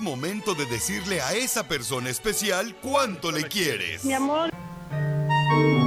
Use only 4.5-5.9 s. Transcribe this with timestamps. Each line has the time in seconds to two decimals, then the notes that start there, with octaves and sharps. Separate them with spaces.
4.52 F3
4.90 D3 G4 D#5
5.30 A#5
5.50 D#3 C4 A4 A#4 C#6
5.72 B2 C#4